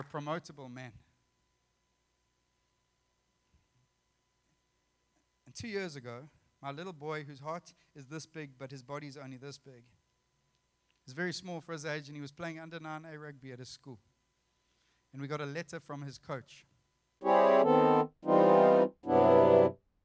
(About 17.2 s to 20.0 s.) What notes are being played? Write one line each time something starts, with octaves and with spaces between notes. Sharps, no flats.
G3 C4 E4 G4 G#4 C#5
D#3 B3 C4 A4
E3 G3 B3 C4 D#4 F4
G2 C3 F#3 B3 D4 E4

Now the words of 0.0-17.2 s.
promotable man. And two years ago, my little boy, whose heart is this big, but his body's only this big, is very small for his age, and he was playing under 9A rugby at his school. And we got a letter from his coach.